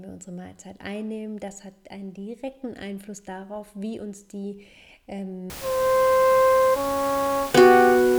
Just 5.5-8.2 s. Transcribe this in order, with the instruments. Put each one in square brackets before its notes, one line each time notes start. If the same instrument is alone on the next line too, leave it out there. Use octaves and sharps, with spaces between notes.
[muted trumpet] C5
C#4
[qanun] B3 F#4 [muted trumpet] G4